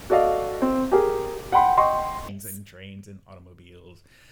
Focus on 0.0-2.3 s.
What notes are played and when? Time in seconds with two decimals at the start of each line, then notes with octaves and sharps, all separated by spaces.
0.10 F#4 A4 D5 D#5 F5
0.62 C4
0.92 G4 G#4 A#4
1.52 F#5 G5 B5 C6
1.77 D#5 G5 C6 C#6